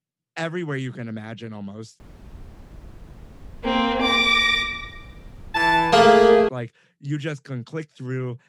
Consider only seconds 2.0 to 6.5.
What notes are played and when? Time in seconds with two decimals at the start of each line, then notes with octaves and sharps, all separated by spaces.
3.64 A#3 C4
4.02 D6 A#6
5.54 E3 A5
5.93 A3 A#3 G#4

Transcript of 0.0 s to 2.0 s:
everywhere you can imagine almost.